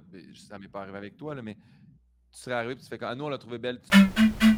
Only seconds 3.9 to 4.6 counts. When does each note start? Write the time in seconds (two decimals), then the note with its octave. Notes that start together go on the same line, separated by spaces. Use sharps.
3.93 G3
4.17 A3
4.41 A3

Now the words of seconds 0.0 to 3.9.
ben, ça m'est pas arrivé avec toi, là, mais tu serais arrivé et tu fais comme, ah, nous, on l'a trouvé belle tout de